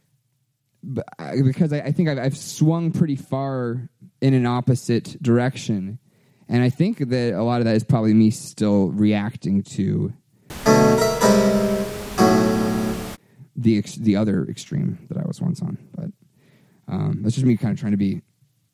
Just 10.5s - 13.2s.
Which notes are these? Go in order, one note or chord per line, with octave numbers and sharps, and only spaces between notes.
B2 D3 F#3 A3
A#4 E5
C3 G3 G#3 C4 A#4 B4
B1 A2 F#3 F#4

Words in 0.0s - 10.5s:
Because I, think I've, swung pretty far in an opposite direction, and I think that a lot of that is probably me still reacting to